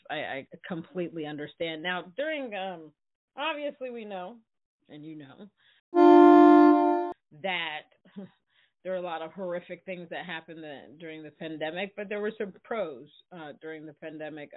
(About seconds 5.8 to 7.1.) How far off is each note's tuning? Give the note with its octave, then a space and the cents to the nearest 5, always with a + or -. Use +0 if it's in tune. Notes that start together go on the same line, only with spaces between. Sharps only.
D4 +30 F4 +5